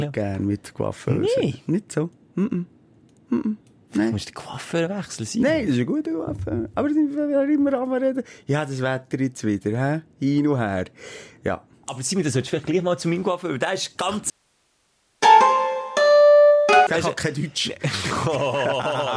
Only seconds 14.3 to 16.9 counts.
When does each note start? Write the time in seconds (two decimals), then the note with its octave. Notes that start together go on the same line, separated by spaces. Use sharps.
15.22 A4 A#4 G#5 A5
15.41 C5
15.97 D5
16.69 G#4 F#5